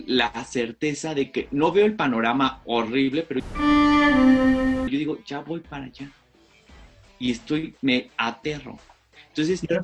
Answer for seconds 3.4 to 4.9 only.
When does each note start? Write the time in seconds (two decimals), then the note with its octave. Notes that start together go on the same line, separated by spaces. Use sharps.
3.57 D4
4.13 C4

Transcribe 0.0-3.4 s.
la certeza de que no veo el panorama horrible, pero